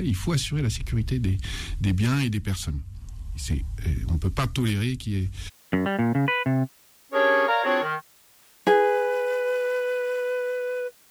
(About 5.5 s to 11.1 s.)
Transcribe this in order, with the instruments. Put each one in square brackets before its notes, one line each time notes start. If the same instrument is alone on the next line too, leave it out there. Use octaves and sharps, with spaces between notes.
[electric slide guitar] F#2
G3
A#2
C#3
B4
C3
[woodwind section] C#4 D4 G4 G#4 A#4 C#5
A#4 C#5 D5 F5 A#5
C4 D4 F4 F#4 G#4 C#5
D#3
[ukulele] G#4 [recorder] B4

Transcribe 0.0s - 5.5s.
Il faut assurer la sécurité des, des biens et des personnes. Euh, on ne peut pas tolérer qu'il y ait